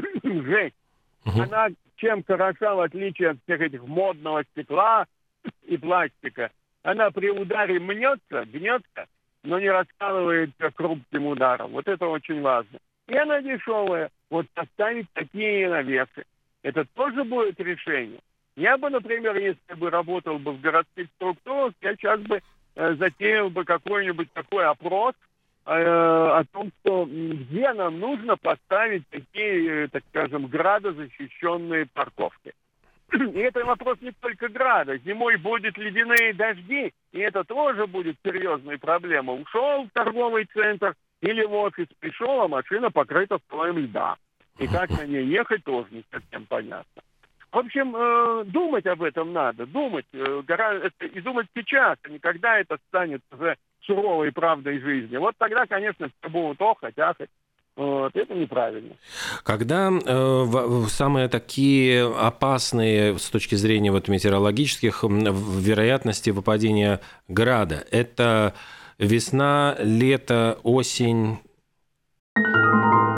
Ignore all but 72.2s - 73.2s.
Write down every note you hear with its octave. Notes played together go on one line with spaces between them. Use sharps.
A3 A#6
F#6
A2 F6
D#6
A3 C6
A#5
A2 C6